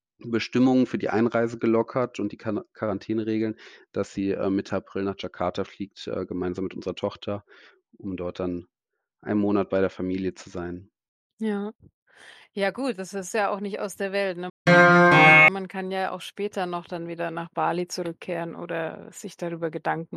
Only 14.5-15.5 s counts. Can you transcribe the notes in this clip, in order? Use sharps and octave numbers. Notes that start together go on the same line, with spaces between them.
F3
D#3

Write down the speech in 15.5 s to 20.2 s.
Man kann ja auch später noch dann wieder nach Bali zurückkehren oder sich darüber Gedanken